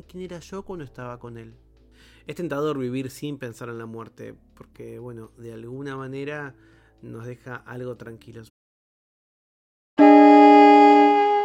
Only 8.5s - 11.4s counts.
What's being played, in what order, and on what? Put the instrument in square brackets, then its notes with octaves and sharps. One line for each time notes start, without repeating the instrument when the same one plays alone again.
[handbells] D4 D#5 [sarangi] G#4